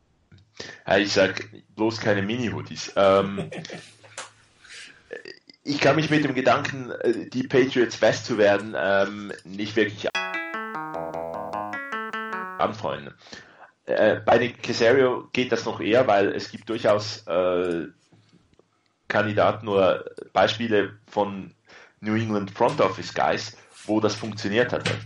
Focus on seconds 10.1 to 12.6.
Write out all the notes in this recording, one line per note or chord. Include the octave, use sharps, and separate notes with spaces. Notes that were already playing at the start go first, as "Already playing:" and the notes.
F#3 E5 G#5
E4
A3
D#3
E2
E2
G#2
G#2
C#4
A3
A3
F#3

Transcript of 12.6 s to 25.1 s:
anfreunden. Äh, bei Nick Casario geht das noch eher, weil es gibt durchaus äh, Kandidaten oder Beispiele von New England Front Office Guys, wo das funktioniert hat,